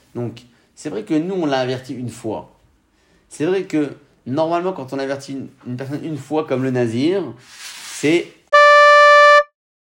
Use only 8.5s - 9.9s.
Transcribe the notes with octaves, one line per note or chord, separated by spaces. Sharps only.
D5